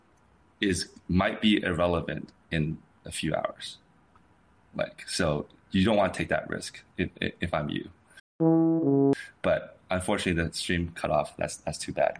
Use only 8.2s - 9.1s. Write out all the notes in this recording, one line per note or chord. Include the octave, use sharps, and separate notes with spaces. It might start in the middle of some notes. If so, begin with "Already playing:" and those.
E3
C#3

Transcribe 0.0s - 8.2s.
is might be irrelevant in a few hours. Like so, you don't want to take that risk if, if I'm you,